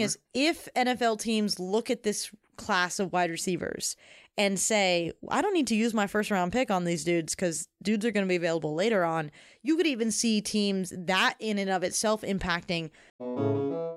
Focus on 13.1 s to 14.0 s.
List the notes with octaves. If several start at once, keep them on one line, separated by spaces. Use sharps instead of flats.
B2
A2 C#3
C#3
E3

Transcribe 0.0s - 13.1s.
is, if NFL teams look at this class of wide receivers and say, I don't need to use my first round pick on these dudes because dudes are going to be available later on, you could even see teams that in and of itself impacting